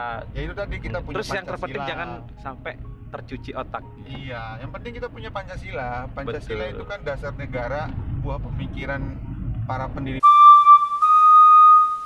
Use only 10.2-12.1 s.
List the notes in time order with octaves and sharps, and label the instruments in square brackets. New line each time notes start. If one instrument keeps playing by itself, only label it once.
[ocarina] D6
D#6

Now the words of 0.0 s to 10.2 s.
ya itu tadi kita punya Terus yang terpenting Pancasila. jangan sampai tercuci otak. Iya, yang penting kita punya Pancasila. Pancasila Betul. itu kan dasar negara, buah pemikiran para pendiri